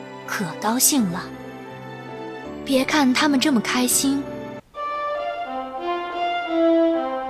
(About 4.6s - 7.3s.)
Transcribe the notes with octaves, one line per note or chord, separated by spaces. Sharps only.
D5
F5
C4
F4
F5
E4
C4